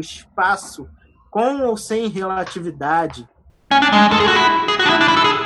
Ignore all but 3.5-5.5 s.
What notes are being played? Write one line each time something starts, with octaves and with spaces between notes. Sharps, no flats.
C#4
D4
G#3
A4
G#4
F#4
E4
G#4
F#4
D4
E4
D4
E4
A4
G#4